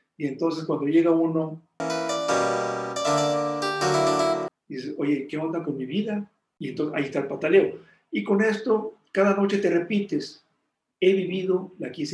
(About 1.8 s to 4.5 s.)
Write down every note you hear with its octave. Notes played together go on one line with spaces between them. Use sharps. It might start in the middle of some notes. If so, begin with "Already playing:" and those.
Already playing: E3 A#3 C#4
B4
D5
B2 G3 A#3 C#4
D5
D3 A#3 D4 E5
D5
G4
D3 F#3 A#3 F#4
E4
D4
E4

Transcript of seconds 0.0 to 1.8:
Y entonces cuando llega uno,